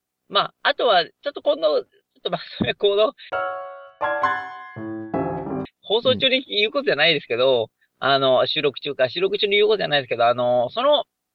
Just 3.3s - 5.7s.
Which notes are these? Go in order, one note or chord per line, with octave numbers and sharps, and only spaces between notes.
C#5 E5 F#5 E6 F6
D5 F#5 A5 C6 F6 G#6
F#5 B5 C6 F#6 G#6 A6
A2
A1 D2 F3 E5 G#5
G#1 G3